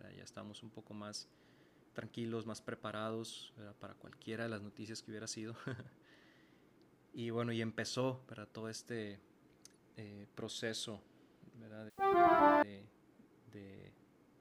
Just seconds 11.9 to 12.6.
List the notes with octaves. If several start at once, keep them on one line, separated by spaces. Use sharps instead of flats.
G4
F4
E4
D4